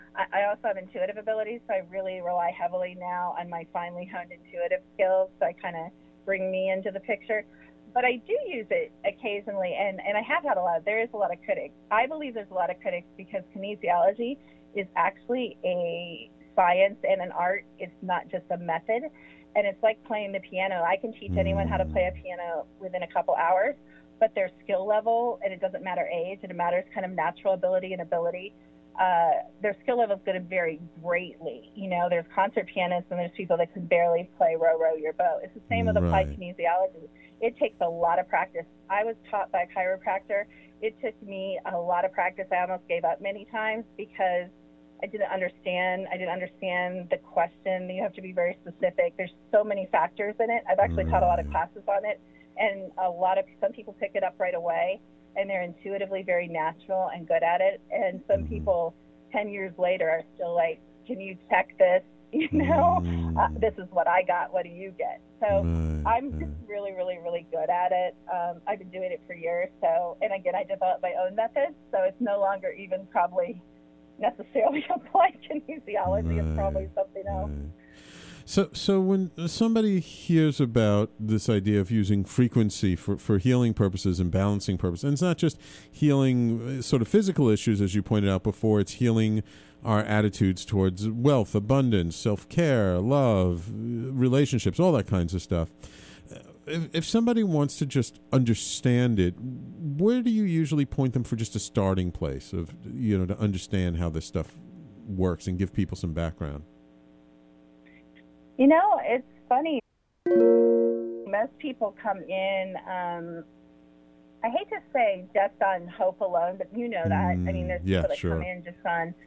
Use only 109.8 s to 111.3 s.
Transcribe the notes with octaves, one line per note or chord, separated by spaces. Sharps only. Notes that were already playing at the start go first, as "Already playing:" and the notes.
A#3 F4 A#4 C#5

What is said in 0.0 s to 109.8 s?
I, I also have intuitive abilities, so I really rely heavily now on my finely honed intuitive skills. So I kind of bring me into the picture. But I do use it occasionally, and, and I have had a lot. Of, There is a lot of critics. I believe there's a lot of critics because kinesiology is actually a science and an art. It's not just a method. And it's like playing the piano. I can teach anyone how to play a mm. piano within a couple hours, but their skill level, and it doesn't matter age, and it matters kind of natural ability and ability. Uh, their skill level is going to vary greatly. You know, there's concert pianists and there's people that can barely play row row your boat. It's the same with applied Right. kinesiology. It takes a lot of practice. I was taught by a chiropractor. It took me a lot of practice. I almost gave up many times because I didn't understand. I didn't understand the question. You have to be very specific. There's so many factors in it. I've actually taught a lot of classes on it, and a lot of some people pick it up right away, and they're intuitively very natural and good at it. And some people, ten years later, are still like, "Can you check this?" You know, Mm. uh, this is what I got. What do you get? So Right, I'm just really, really, really good at it. Um, I've been doing it for years. So, and again, I developed my own methods. So it's no longer even probably necessarily applied kinesiology. It's probably something else. Right. So, so when somebody hears about this idea of using frequency for, for healing purposes and balancing purposes, and it's not just healing uh, sort of physical issues, as you pointed out before, it's healing our attitudes towards wealth, abundance, self care, love, uh, relationships, all that kinds of stuff. Uh, If, if somebody wants to just understand it, where do you usually point them for just a starting place of, you know, to understand how this stuff works and give people some background? You know, it's funny.